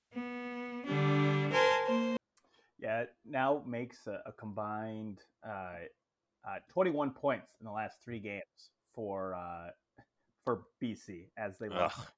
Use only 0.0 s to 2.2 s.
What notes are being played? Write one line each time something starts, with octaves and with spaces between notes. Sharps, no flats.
B3
D3 G3 D4
A#4 C5 G#5 A5 C6
A#3 C5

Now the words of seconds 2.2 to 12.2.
Yeah, it now makes a, a combined uh, uh, 21 points in the last three games for uh, for BC as they lost Ugh.